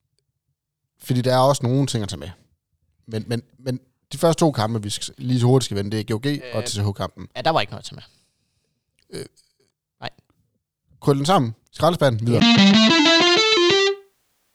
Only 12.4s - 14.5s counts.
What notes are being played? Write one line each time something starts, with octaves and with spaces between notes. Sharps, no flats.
A#3
G3
A3
E4
D4
E4
F4
A4
F4
G4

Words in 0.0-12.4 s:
fordi der er også nogle ting at tage med. Men, men, men de første to kampe, vi skal, lige så hurtigt skal vende, det er GOG øh, og Øh. TCH-kampen. Ja, der var ikke noget til med. Krøl den sammen, skraldespanden, videre.